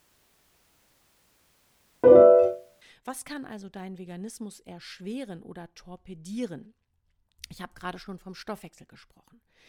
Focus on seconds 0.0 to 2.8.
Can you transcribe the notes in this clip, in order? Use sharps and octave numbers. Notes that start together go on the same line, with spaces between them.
F#4 B4 D5 E5